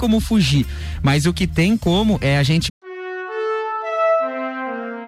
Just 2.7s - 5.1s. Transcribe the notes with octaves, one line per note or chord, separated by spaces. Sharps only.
F#4
A4
E5
C4
A#3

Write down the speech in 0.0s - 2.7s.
como fugir. Mas o que tem como é a gente